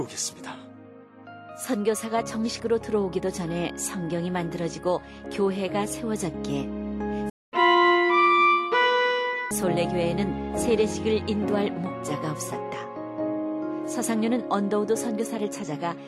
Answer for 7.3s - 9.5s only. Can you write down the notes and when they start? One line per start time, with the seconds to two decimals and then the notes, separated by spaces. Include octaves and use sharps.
7.53 F4 B5
8.11 D6
8.72 B4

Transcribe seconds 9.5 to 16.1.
소래교회에는 세례식을 인도할 목자가 없었다. 서상륜은 언더우드 선교사를 찾아가